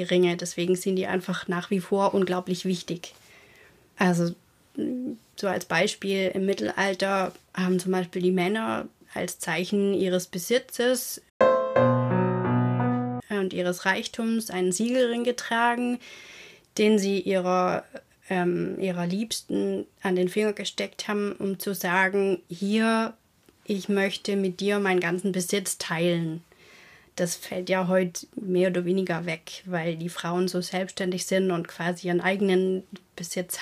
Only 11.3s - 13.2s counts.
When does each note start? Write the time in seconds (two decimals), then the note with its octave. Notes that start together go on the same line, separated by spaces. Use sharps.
11.41 A3 C5
11.76 B2 C5
12.10 F#3
12.44 B2
12.79 B3